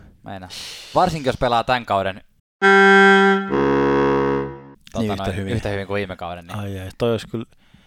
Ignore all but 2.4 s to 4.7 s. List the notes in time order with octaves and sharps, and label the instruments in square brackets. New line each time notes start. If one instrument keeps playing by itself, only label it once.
[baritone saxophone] G3
C#2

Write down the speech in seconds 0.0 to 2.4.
Meina. Varsinkin jos pelaa tämän kauden